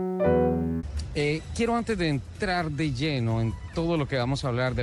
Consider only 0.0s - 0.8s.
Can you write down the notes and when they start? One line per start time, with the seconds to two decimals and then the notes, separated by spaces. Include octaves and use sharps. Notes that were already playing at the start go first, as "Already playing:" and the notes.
Already playing: F#3
0.20 D5
0.24 E2 F#4 B4